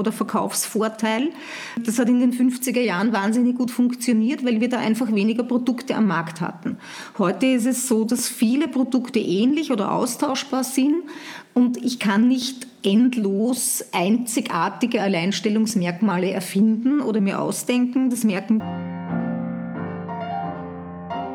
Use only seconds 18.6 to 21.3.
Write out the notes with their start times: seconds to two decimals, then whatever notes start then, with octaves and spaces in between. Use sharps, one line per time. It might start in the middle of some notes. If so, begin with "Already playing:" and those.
Already playing: G2 F3 C4 F5 A#5
19.07 C2 A#2 F3 C4
19.75 G2 D3 F3
20.09 F5 A#5
20.21 F5
20.31 G5
20.42 F2 D3 F3
21.10 G3 C4 F5 A#5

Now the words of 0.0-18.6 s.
oder Verkaufsvorteil. Das hat in den 50er Jahren wahnsinnig gut funktioniert, weil wir da einfach weniger Produkte am Markt hatten. Heute ist es so, dass viele Produkte ähnlich oder austauschbar sind und ich kann nicht endlos einzigartige Alleinstellungsmerkmale erfinden oder mir ausdenken. Das merken